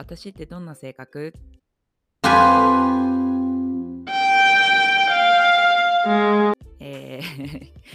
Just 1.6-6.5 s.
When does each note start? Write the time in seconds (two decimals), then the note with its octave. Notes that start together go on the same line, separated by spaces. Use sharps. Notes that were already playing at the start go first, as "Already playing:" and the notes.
2.24 F2 F4 G4 B4 G#5
4.11 G5
5.11 F5
6.06 G#3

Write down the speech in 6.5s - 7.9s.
えー